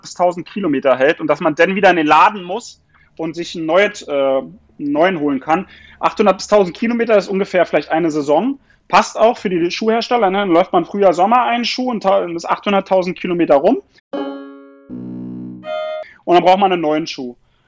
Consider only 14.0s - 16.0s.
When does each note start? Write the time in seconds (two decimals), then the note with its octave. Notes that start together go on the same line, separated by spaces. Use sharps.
14.13 C#4 G#4
14.89 B1
15.64 D#5 F5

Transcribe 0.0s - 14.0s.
bis 1000 Kilometer hält und dass man dann wieder in den Laden muss und sich ein neues, äh, neuen holen kann. 800 bis 1000 Kilometer ist ungefähr vielleicht eine Saison. Passt auch für die Schuhhersteller. Ne? Dann läuft man früher Sommer einen Schuh und ist 800.000 Kilometer rum